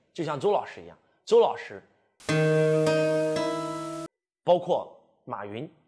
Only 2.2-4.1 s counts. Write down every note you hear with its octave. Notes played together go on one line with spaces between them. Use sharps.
D#3
D#4
E4